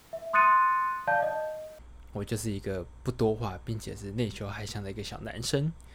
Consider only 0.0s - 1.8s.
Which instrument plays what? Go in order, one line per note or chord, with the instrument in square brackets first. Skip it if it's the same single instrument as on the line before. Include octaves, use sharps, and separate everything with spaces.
[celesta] E5
C6 D#6 F#6 A6 C#7 D#7
D5 F5 A5 G6
D#5